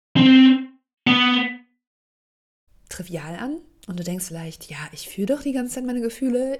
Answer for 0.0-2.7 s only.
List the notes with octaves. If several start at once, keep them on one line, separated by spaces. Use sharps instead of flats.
C4
B3